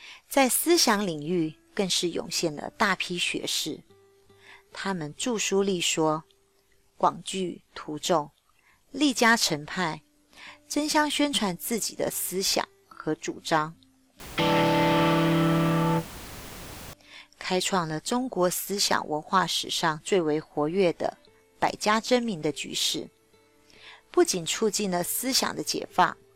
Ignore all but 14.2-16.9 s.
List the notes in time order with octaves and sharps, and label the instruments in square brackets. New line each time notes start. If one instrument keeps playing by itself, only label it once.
[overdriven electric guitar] E3 D4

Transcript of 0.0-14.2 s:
在思想领域更是涌现了大批学士，他们著书立说，广聚徒众，立家成派，争相宣传自己的思想和主张，